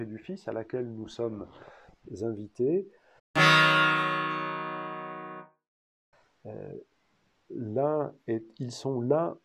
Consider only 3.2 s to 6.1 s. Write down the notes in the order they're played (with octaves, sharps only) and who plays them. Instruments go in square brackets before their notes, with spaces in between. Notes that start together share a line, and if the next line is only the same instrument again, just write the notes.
[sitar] D#3 F#3 B3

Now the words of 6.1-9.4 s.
Euh, Ils sont l'un